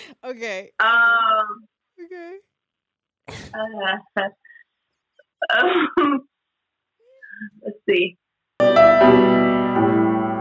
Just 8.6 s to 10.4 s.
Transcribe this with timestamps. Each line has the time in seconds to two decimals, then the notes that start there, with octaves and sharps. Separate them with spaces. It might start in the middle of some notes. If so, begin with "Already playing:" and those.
Already playing: B2 G3 G4 D5
8.76 E5
9.01 B2 G3
9.75 A2 G3